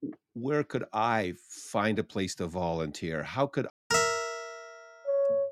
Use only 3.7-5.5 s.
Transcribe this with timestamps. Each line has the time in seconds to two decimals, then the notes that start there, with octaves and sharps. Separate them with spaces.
3.91 A#4 E5
5.06 C#5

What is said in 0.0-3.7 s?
where could i find a place to volunteer? How could